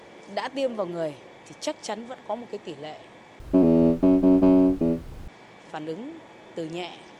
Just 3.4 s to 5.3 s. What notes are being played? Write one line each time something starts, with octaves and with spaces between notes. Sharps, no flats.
F#2
E2
F#2
F#2
F#2
E2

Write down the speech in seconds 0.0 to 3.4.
đã tiêm vào người thì chắc chắn vẫn có một cái tỷ lệ